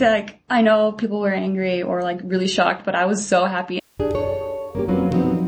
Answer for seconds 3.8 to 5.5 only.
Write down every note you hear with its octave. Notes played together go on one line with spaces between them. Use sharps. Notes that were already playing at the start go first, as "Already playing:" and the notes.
D4 G4 G#4
A4 C#5
A#3 C#4 G4
F#3 C4 C#4 F4 B4
D3 F3 F#3 B3 C4 D#4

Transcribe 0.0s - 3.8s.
Like, I know people were angry or like really shocked, but I was so happy.